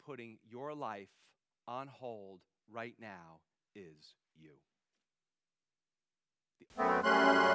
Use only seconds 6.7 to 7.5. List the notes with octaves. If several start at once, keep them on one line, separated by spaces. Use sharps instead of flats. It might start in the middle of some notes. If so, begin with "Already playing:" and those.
F#2 A3 B3 C4
F#2 G3 A3 C#4 C6 F#6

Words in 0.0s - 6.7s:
putting your life on hold right now is you. The